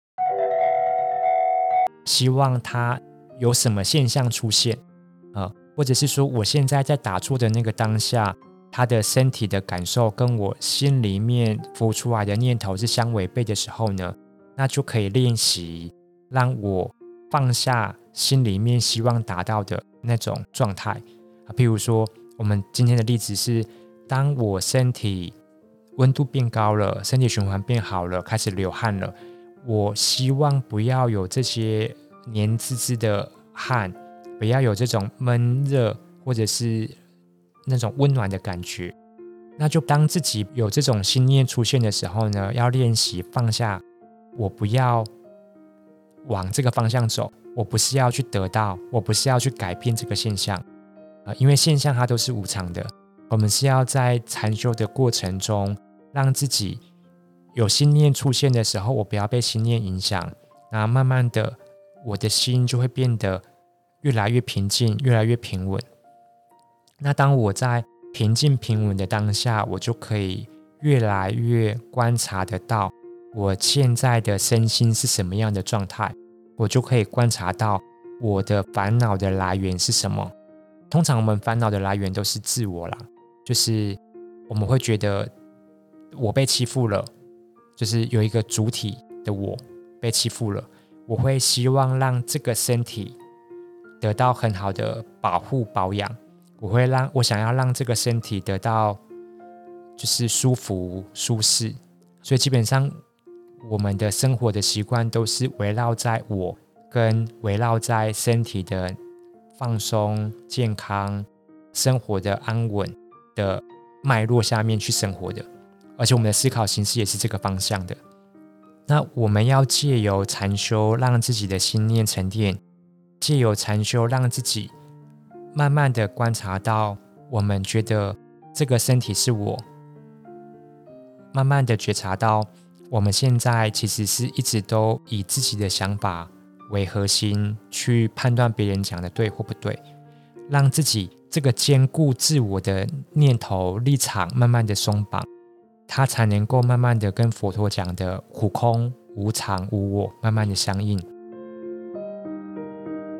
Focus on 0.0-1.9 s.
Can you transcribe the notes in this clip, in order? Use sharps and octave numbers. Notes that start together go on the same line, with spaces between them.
F#5
G4 B4 D5 F5
E5
F5
F#5
F5
F5
F5
F5
E5
F#5
F#5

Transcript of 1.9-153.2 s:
希望它。有什么现象出现啊？或者是说，我现在在打坐的那个当下，他的身体的感受跟我心里面浮出来的念头是相违背的时候呢？那就可以练习让我放下心里面希望达到的那种状态啊。譬如说，我们今天的例子是，当我身体温度变高了，身体循环变好了，开始流汗了，我希望不要有这些。黏滋滋的汗，不要有这种闷热或者是那种温暖的感觉。那就当自己有这种心念出现的时候呢，要练习放下。我不要往这个方向走，我不是要去得到，我不是要去改变这个现象啊，因为现象它都是无常的。我们是要在禅修的过程中，让自己有心念出现的时候，我不要被心念影响，那慢慢的。我的心就会变得越来越平静，越来越平稳。那当我在平静平稳的当下，我就可以越来越观察得到我现在的身心是什么样的状态，我就可以观察到我的烦恼的来源是什么。通常我们烦恼的来源都是自我啦，就是我们会觉得我被欺负了，就是有一个主体的我被欺负了。我会希望让这个身体得到很好的保护保养。我会让我想要让这个身体得到就是舒服舒适，所以基本上我们的生活的习惯都是围绕在我跟围绕在身体的放松、健康、生活的安稳的脉络下面去生活的，而且我们的思考形式也是这个方向的。那我们要借由禅修，让自己的心念沉淀；借由禅修，让自己慢慢的观察到，我们觉得这个身体是我；慢慢的觉察到，我们现在其实是一直都以自己的想法为核心去判断别人讲的对或不对，让自己这个兼顾自我的念头立场慢慢的松绑。他才能够慢慢的跟佛陀讲的苦空无常无我慢慢的相应，